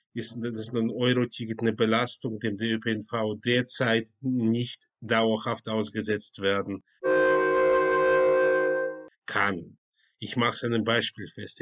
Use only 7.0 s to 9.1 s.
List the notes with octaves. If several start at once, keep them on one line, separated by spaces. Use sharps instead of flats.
D#3 D#4 F#4 C5